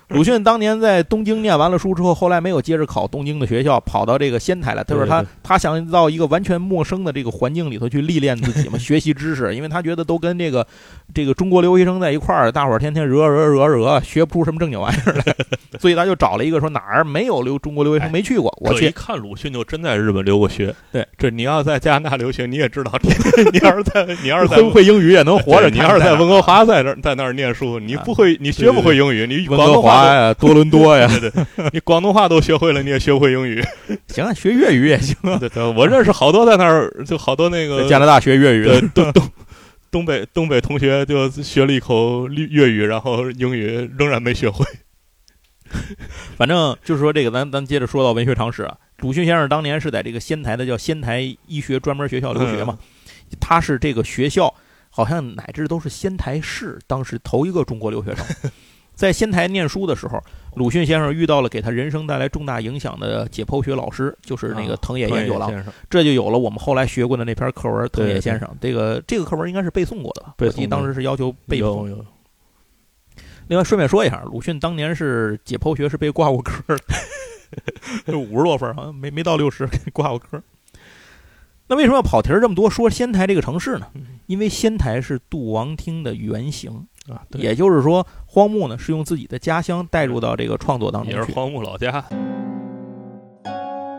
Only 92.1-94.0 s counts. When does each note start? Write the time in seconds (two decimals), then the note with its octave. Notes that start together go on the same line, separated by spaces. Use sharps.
92.11 B2 G3 G#3 B3 C4
93.45 C#4 D#5 F#5 G#5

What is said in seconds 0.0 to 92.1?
鲁迅当年在东京念完了书之后，后来没有接着考东京的学校，跑到这个仙台来。他说他对对他想到一个完全陌生的这个环境里头去历练自己嘛， 学习知识，因为他觉得都跟这个这个中国留学生在一块儿，大伙儿天天惹惹惹惹，学不出什么正经玩意儿来，所以他就找了一个说哪儿没有留中国留学生没去过，我去。看鲁迅就真在日本留过学。对，这你要在加拿大留学，你也知道，你要是在你要是在会不会英语也能活着？你要是在温哥华在那儿在那儿念书，你不会，你学不会英语，你温哥广东话华呀，多伦多呀， 都，对对，你广东话都学会了，你也学不会英语。行啊，学粤语也行啊，对对，我认识好多在那儿，就好多那个加拿大学粤语的。东东东北东北同学就学了一口粤语，然后英语仍然没学会。反正就是说这个，咱咱接着说到文学常识啊。鲁迅先生当年是在这个仙台的叫仙台医学专门学校留学嘛，他是这个学校好像乃至都是仙台市当时头一个中国留学生。在仙台念书的时候，鲁迅先生遇到了给他人生带来重大影响的解剖学老师，就是那个藤野研九郎，先生，这就有了我们后来学过的那篇课文《藤野先生》。这个这个课文应该是背诵过的吧？我记得当时是要求背诵有。有另外顺便说一下，鲁迅当年是解剖学是被挂过科的，就五十多分儿，好像没没到六十，给挂过科。那为什么要跑题儿这么多说仙台这个城市呢？嗯因为仙台是杜王厅的原型，啊，对，也就是说，荒木呢是用自己的家乡带入到这个创作当中去，也是荒木老家。